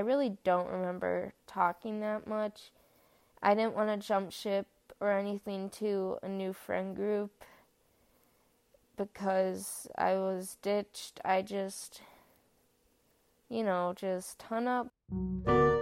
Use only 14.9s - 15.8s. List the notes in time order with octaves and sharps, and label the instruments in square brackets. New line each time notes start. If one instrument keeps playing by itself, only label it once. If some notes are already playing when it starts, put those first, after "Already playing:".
[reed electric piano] C2 G2 F#3
[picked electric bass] D1 D3 B3 [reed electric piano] F#4 A4 D6 [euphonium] A#4 [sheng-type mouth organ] D5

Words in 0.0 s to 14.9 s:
really don't remember talking that much. I didn't want to jump ship or anything to a new friend group because I was ditched. I just, you know, just hung out